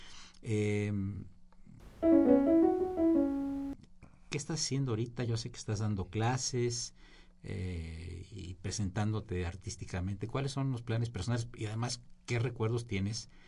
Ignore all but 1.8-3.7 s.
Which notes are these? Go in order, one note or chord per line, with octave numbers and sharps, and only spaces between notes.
E4
C#4
B3
C#4
E4
F#4
F#4
E4
C#4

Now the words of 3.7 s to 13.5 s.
¿Qué estás haciendo ahorita? Yo sé que estás dando clases, eh, y presentándote artísticamente. ¿Cuáles son los planes personales y además qué recuerdos tienes